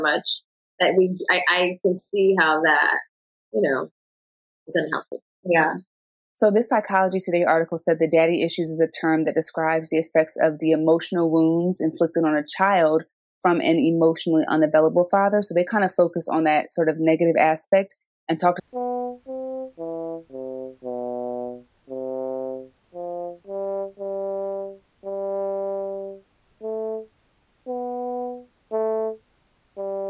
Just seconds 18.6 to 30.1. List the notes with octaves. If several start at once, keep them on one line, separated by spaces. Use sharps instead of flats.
B3
C4
E3
C3
B2
C3
F3
G3
G3
G3
A3
B3
A3
G3